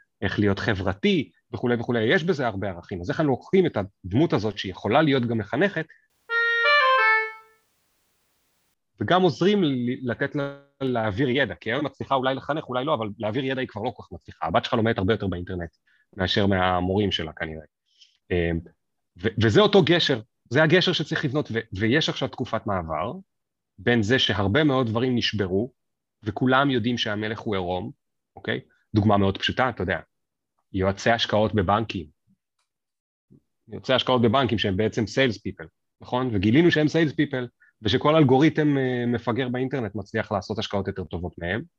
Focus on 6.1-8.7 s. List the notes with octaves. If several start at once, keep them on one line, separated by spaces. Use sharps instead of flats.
A#4
D5
C5
A4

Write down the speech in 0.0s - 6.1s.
איך להיות חברתי וכולי וכולי, יש בזה הרבה ערכים. אז איך אנחנו לוקחים את הדמות הזאת שיכולה להיות גם מחנכת,